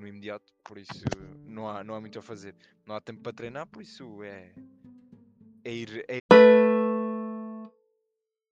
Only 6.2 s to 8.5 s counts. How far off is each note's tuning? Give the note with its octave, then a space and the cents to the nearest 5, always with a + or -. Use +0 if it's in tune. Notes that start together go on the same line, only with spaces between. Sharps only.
A3 +0 B4 +0